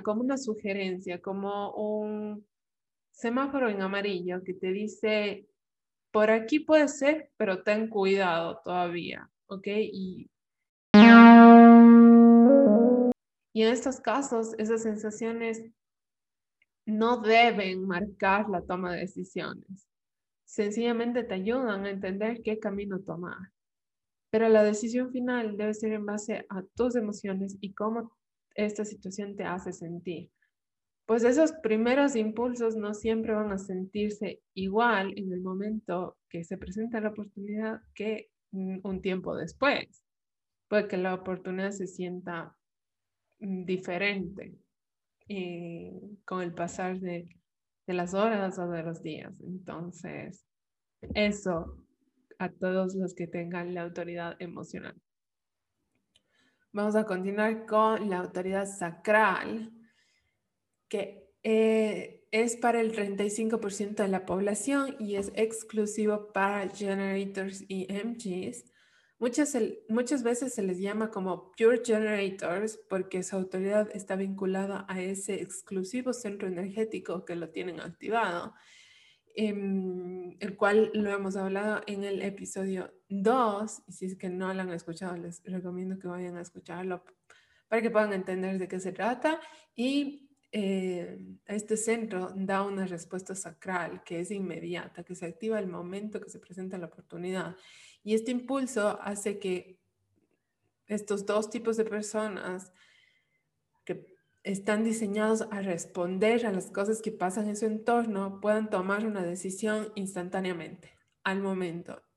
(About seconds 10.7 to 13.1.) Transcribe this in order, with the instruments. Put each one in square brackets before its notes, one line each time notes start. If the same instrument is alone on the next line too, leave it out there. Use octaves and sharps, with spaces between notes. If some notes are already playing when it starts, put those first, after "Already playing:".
[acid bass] G#3
A#3
B3
C#4
G#3
A#3
B3